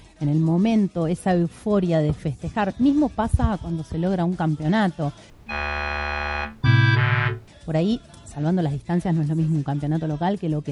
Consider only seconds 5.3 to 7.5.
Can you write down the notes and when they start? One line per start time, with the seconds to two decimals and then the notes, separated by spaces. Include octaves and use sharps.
5.48 D2 G#5
6.64 A2 C3 E4 D6 G6
6.95 B2 D3